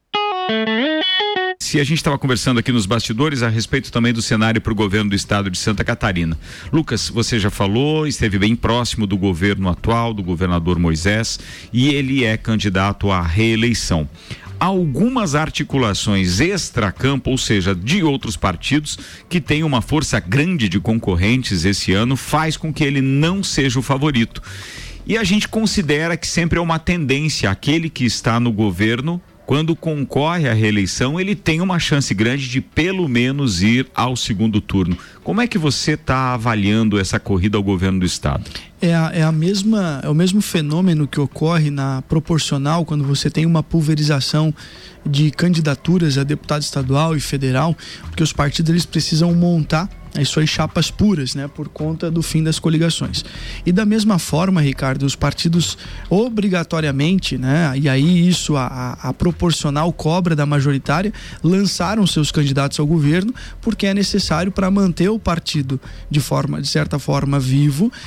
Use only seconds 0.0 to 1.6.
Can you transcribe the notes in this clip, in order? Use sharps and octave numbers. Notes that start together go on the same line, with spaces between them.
G#4
F#4
A3
A3
D#4
F#4
G#4
F#4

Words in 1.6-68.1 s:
Se a gente estava conversando aqui nos bastidores a respeito também do cenário para o governo do estado de Santa Catarina. Lucas, você já falou, esteve bem próximo do governo atual, do governador Moisés, e ele é candidato à reeleição algumas articulações extra-campo, ou seja, de outros partidos, que têm uma força grande de concorrentes esse ano, faz com que ele não seja o favorito. E a gente considera que sempre é uma tendência aquele que está no governo quando concorre à reeleição, ele tem uma chance grande de pelo menos ir ao segundo turno. Como é que você está avaliando essa corrida ao governo do estado? É a, é a mesma é o mesmo fenômeno que ocorre na proporcional quando você tem uma pulverização de candidaturas a deputado estadual e federal, porque os partidos eles precisam montar as suas chapas puras, né, por conta do fim das coligações. E da mesma forma, Ricardo, os partidos obrigatoriamente, né, e aí isso a, a, a proporcional cobra da majoritária, lançaram seus candidatos ao governo porque é necessário para manter o partido de forma, de certa forma, vivo